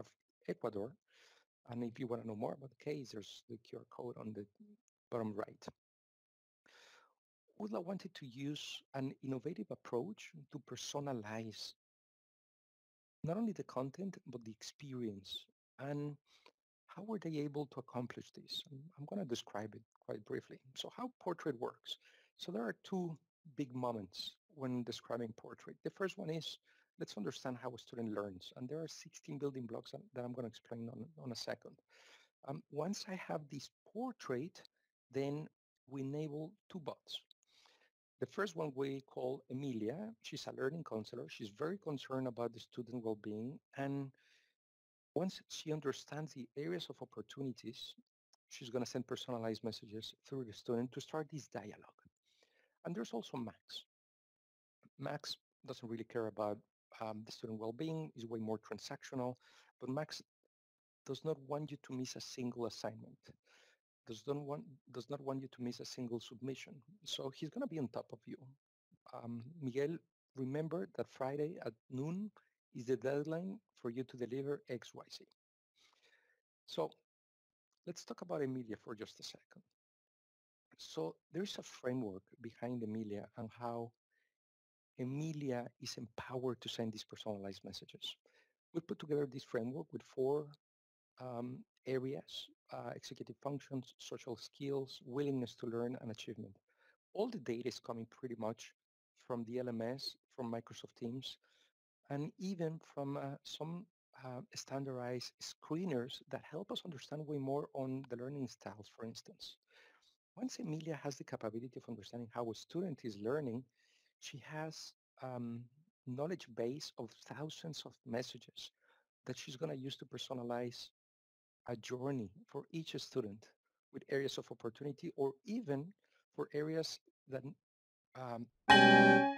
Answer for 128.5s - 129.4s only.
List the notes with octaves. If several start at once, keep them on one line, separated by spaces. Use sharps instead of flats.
B2 G3 G#3 C#4 G5 G#5 A#6 F#7